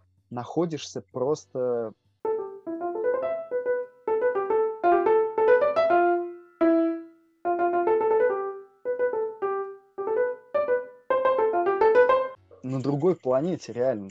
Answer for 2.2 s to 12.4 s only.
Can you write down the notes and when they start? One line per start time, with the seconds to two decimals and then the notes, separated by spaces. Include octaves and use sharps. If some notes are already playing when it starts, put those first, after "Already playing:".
2.25 A4
2.38 G4
2.67 E4
2.81 F4
2.95 A4
3.04 B4
3.14 C5
3.23 E5
3.51 B4
3.66 B4
4.07 A4
4.21 B4
4.35 G4
4.50 A4
4.84 F4
4.92 G4
5.06 A4
5.38 A4
5.48 B4
5.61 D5
5.76 E5
5.90 F4
6.61 E4
7.45 F4
7.59 F4
7.73 F4
7.87 A4
8.01 A4
8.11 A4
8.20 B4
8.30 G4
8.85 B4
8.99 B4
9.13 A4
9.42 G4
9.98 G4
10.07 A4
10.16 B4
10.54 D5
10.68 B4
11.10 C5
11.25 C5
11.38 A4
11.53 F4
11.66 G4
11.81 A4
11.95 B4
12.09 C5